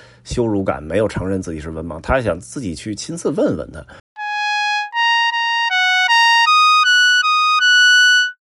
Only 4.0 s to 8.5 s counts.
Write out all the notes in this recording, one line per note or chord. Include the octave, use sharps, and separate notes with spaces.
G#5
A#5
A#5
F#5
A#5
D#6
F#6
D#6
F#6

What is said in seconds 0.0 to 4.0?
羞辱感没有承认自己是文盲，他想自己去亲自问问他，